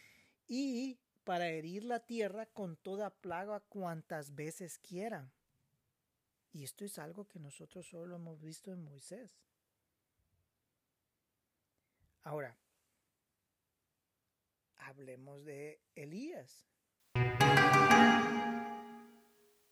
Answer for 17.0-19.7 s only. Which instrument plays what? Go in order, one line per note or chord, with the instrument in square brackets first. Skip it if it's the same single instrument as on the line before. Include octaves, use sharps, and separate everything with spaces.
[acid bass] B2
[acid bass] C#3 [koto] G#4
[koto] G4
G4
[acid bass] A#3 [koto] G#4